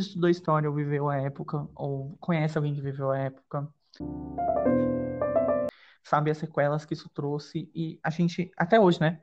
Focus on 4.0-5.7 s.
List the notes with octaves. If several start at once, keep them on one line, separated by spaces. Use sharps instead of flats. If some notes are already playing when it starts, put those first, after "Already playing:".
Already playing: D2 C3 F3 D4
F5
E5
D5
E2 B2 B3 D4 C5
D5
E5
D5